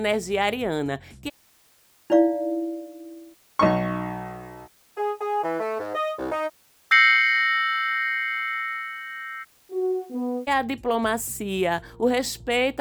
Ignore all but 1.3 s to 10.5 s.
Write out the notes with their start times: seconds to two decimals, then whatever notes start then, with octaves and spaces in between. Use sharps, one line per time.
2.10 D#4 E4 D5 F5
3.59 B1 D#4 C#6
4.97 G#4
5.20 G#4
5.43 E3
5.60 A3
5.79 G#2
5.95 D#5
6.18 C2
6.32 D#4
6.91 E6 G6 A#6 C7 C#7 F#7
9.72 F#4
10.11 B3